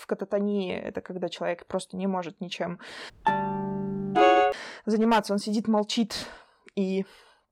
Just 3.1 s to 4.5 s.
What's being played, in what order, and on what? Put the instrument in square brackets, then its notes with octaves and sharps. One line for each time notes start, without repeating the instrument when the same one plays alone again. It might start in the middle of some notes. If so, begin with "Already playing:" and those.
[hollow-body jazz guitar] D2 G3 A5
[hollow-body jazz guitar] E4 F4 [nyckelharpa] G#4 C#5 [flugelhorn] F#5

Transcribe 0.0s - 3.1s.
в кататонии, это когда человек просто не может ничем